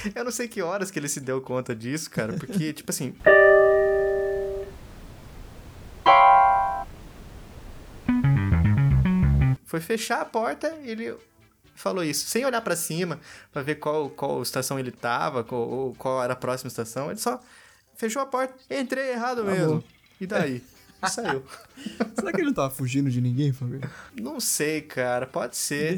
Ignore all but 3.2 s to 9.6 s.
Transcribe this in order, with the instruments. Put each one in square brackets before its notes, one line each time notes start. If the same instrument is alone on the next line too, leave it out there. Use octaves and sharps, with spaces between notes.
[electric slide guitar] G4 D5 D#5
[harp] C#5 E5 F5 G5 B5 C6
[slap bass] B3
C#3
G2
E2
G#2
C#3
C2
F#3
C#2
C3